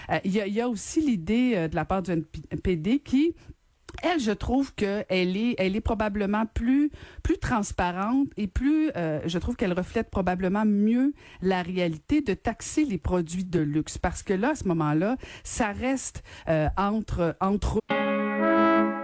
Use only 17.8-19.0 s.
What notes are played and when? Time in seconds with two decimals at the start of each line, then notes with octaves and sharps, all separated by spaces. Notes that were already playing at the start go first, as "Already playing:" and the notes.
17.90 G#3 C#4
18.40 E4